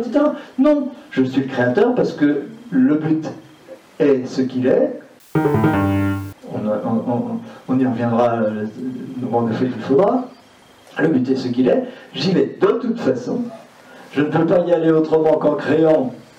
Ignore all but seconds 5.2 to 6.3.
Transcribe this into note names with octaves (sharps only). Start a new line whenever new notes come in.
D#3
D3
A2
D#3
G2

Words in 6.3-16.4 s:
on, y reviendra euh, le fait qu'il faudra, le but est ce qu'il est, j'y vais de toute façon. Je ne peux pas y aller autrement qu'en créant